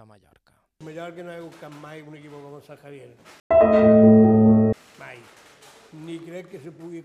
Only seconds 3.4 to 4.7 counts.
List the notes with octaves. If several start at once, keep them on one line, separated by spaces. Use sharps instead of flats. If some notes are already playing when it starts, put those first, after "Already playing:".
E5
A3 D#5
A2
A2
A2
A3